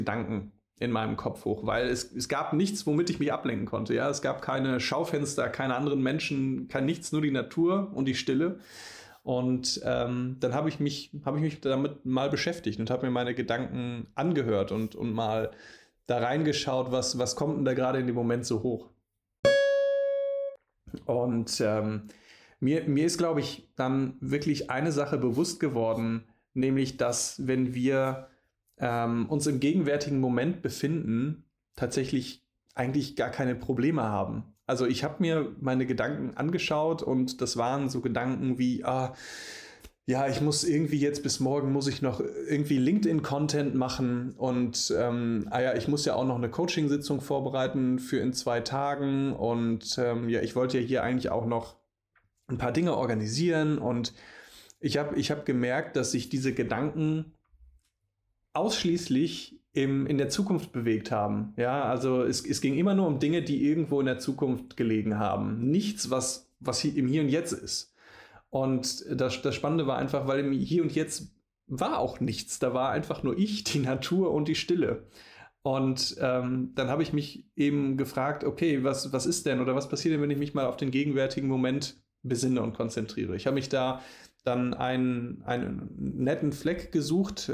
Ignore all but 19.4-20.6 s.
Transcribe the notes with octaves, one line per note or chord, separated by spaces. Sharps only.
C#5